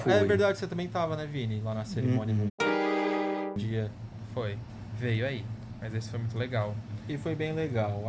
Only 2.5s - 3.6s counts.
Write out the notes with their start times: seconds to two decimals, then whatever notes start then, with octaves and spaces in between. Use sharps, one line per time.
2.60 G3 D#4 G4 G#4 A#4 B4